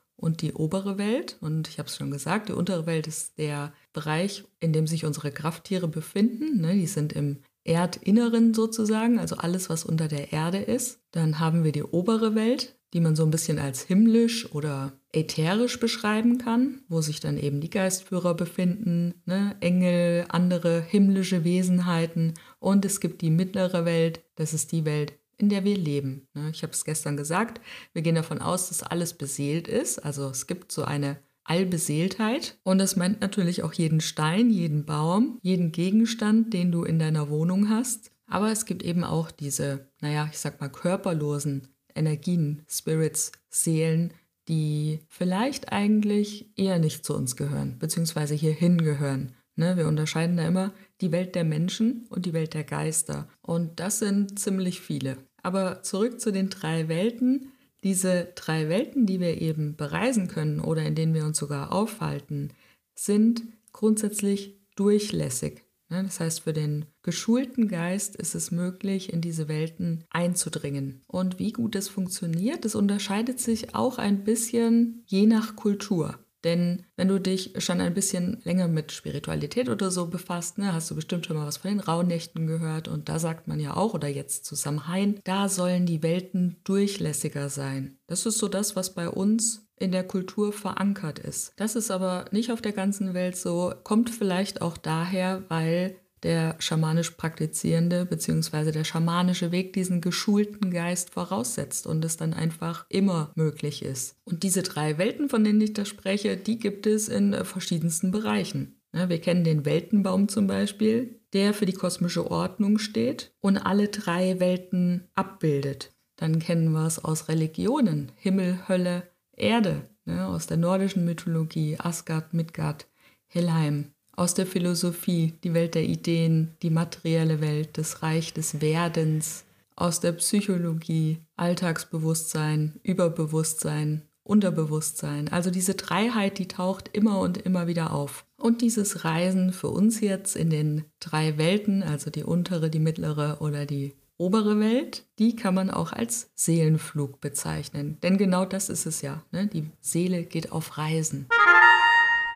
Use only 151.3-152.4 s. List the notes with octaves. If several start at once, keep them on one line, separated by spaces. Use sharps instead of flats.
A#4
G#4
F4
A5
A#5